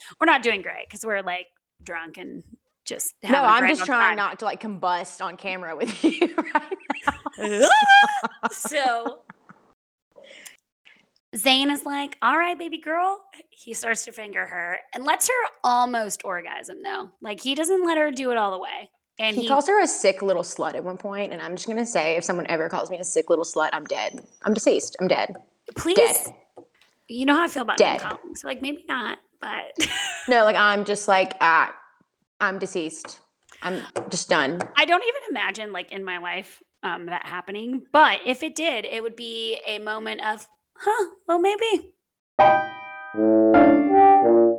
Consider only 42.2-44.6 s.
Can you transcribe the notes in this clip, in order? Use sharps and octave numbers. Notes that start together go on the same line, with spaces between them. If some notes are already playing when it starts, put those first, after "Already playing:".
D#5 G5 B5
A2
C#4 D4 F5
G4
A#2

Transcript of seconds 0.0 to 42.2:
we're not doing great because we're like drunk and just no, I'm just trying time. not to like combust on camera with you right so Zane is like, "All right, baby girl." He starts to finger her and lets her almost orgasm though. Like he doesn't let her do it all the way. And He, he, calls her a sick little slut at one point, and I'm just gonna say, if someone ever calls me a sick little slut, I'm dead. I'm deceased. I'm dead. please dead. You know how I feel about Dead. calling. So like maybe not, but No, like I'm just like ah, I'm deceased. I'm just done. I don't even imagine like in my life um that happening. But if it did, it would be a moment of, huh, well maybe.